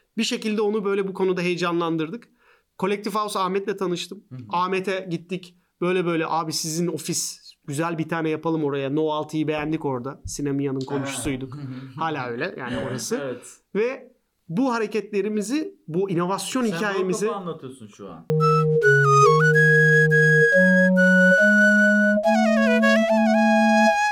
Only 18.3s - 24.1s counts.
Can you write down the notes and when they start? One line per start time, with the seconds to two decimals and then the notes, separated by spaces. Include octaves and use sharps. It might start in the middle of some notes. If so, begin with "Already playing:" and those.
Already playing: D#3
18.41 E6
18.83 C#3 F#6
19.05 D#6
19.26 D#3 C#6
19.40 F#6
19.54 G#6
20.11 G#6
20.54 F#3
20.97 F#6
21.40 G#3
22.25 A3 G#5
22.35 F#5
22.46 D#5
22.57 C#5
22.67 B4
22.82 C#5
22.96 E5
23.09 A3 A5
23.17 G#5
23.27 F#5
23.34 G#5